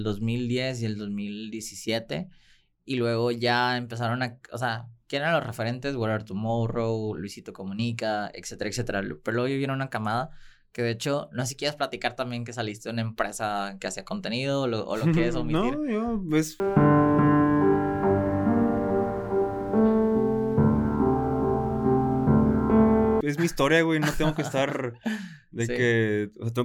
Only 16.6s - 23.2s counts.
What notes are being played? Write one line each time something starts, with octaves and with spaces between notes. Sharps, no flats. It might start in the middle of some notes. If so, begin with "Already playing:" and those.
Already playing: G3
D3
D3
G3
G2
A#3
G3
G3
A3
C3
D2
C3
C3
C3
D2
A3